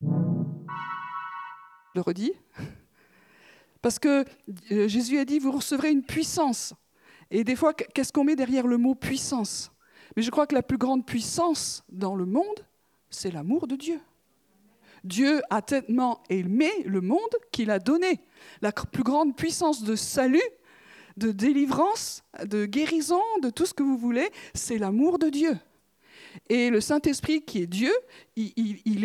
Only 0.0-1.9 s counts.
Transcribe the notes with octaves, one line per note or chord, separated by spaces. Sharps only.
A#2 D3 E3 F3 G#3 B3
A#5 B5 C#6 E6 F#6